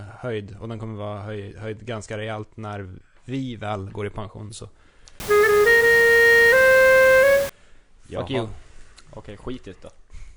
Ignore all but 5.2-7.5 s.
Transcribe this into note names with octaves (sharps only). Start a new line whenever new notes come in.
G#4
A4
G#4
A#4
A#4
C5
C#5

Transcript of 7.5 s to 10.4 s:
Fuck you. Okej, skit i det då